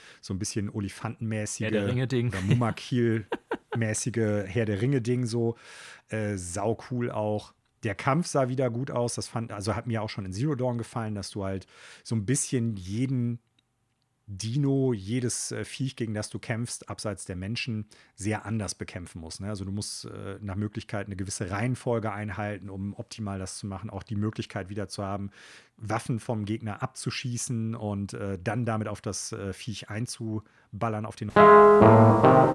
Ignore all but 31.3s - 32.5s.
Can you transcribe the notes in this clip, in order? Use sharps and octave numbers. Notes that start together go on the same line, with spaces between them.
G#3 E5 F5
A2 A#3
C3 D#3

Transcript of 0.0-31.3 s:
so ein bisschen Olifantenmäßige. Herr der Ringe-Ding. Mumakil-mäßige Herr der Ringe-Ding so. Äh, sau cool auch. Der Kampf sah wieder gut aus. Das fand, also hat mir auch schon in Zero Dawn gefallen, dass du halt so ein bisschen jeden Dino jedes äh, Viech, gegen das du kämpfst, abseits der Menschen, sehr anders bekämpfen musst. Ne? Also du musst äh, nach Möglichkeit eine gewisse Reihenfolge einhalten, um optimal das zu machen. Auch die Möglichkeit wieder zu haben, Waffen vom Gegner abzuschießen und äh, dann damit auf das äh, Viech einzuballern, auf den